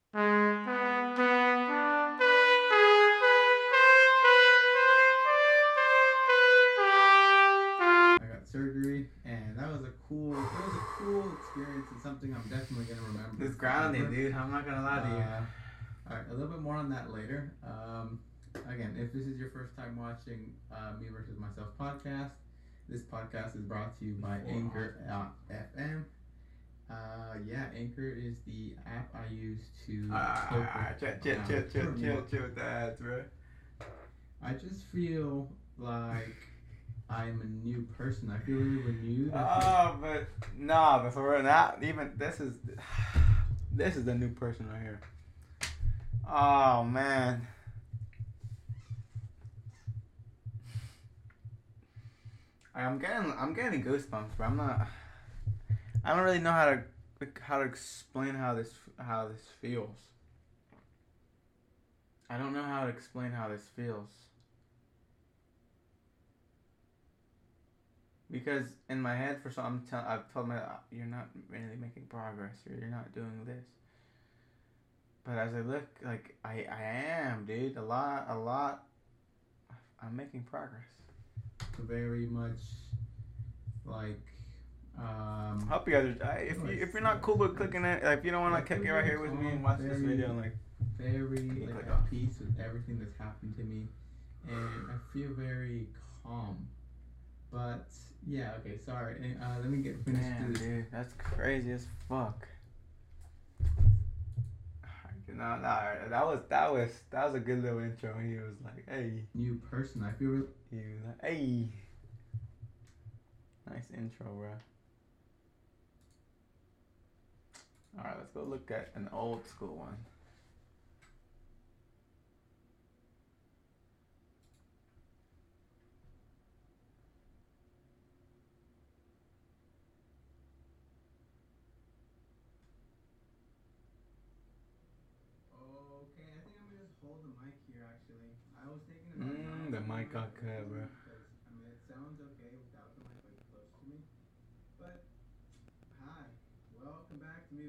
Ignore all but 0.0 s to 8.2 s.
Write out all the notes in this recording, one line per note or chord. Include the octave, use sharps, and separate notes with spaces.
G#3
B3
B3
D4
B4
G#4
B4
C5
B4
C5
D5
C5
B4
G4
F4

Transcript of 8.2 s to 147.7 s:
I got surgery and that was a cool it was a cool experience and something I'm definitely gonna remember. It's grounding, dude. I'm not gonna lie to you. Uh, all right, a little bit more on that later. Um, again, if this is your first time watching uh, me versus myself podcast, this podcast is brought to you by Anchor FM. Uh, yeah, Anchor is the app I use to. Ah, chill, chill, chill, chill, chill, chill with that, bro. I just feel like I'm a new person. I feel really renewed. Oh, but nah, but for not even this is this is the new person right here. Oh man. I'm getting I'm getting goosebumps, but I'm not. I don't really know how to how to explain how this how this feels. I don't know how to explain how this feels. Because in my head, for some, I'm tell, I've told my you're not really making progress. Or you're not doing this. But as I look, like I, I am, dude. A lot, a lot. I'm making progress. Very much, like. Um, Hope you guys are. If you if you're not cool with clicking it, like if you don't want to kick it right here with me and watch very, this video, like very like at peace with everything that's happened to me, and I feel very calm. But yeah, okay, sorry. Uh, let me get finished. Man, dude, that's crazy as fuck. No, no, that was that was that was a good little intro. He was like, "Hey, new person." I feel. Really- he was like, "Hey, nice intro, bro." All right, let's go look at an old school one. Okay, I think I'm gonna just hold the mic here actually. I was thinking about mm, the mic got cut, bro. I mean, it sounds okay without the mic like close to me. But hi, welcome back to me